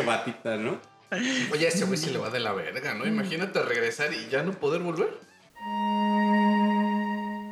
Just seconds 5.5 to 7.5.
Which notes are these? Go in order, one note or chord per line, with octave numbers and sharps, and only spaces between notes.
G#3 A#5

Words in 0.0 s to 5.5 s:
y batita, ¿no? Oye, ese güey se le va de la verga, ¿no? Imagínate regresar y ya no poder volver.